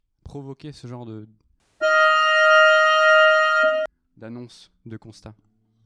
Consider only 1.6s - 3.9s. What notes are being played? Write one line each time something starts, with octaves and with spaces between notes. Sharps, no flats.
D#5 F6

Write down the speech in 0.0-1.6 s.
provoquer ce genre de,